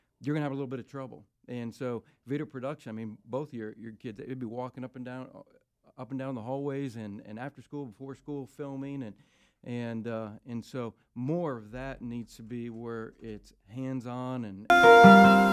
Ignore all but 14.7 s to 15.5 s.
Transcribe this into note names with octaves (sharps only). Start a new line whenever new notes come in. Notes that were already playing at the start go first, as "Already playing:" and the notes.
Already playing: C4 F4 F5
A#4
G3
C4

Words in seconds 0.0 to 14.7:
you're gonna have a little bit of trouble. And so, video production. I mean, both your your kids, they'd be walking up and down up and down the hallways and, and after school, before school, filming and and uh, and so more of that needs to be where it's hands on and,